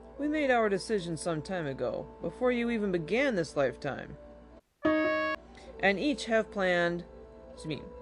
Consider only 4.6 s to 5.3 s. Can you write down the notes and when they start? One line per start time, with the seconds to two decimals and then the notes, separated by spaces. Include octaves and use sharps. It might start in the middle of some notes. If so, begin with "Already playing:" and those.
4.85 D#4 C#5
5.05 D#4